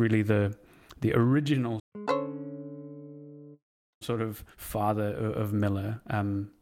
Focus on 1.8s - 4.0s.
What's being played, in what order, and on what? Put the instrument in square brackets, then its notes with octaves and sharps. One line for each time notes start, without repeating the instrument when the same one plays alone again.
[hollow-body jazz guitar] G#3
[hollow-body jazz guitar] D3 C#4 [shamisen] A4 C5 C#5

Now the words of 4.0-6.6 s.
sort of father of, of Miller. Um,